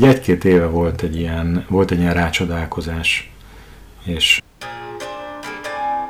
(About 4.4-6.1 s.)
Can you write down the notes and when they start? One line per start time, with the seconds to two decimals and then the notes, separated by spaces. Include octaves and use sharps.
4.61 A#2 F3 G#4
5.00 A#2 D#3 D4 C5
5.43 G3 A#3 G#4 A4
5.64 A2 C4 D5 G#5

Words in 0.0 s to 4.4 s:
egy-két éve volt egy ilyen, volt egy ilyen rácsodálkozás, és